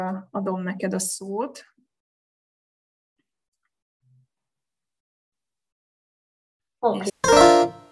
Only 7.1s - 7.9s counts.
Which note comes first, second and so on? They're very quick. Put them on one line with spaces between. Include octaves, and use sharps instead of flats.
C5 A#4 D4 E5 F4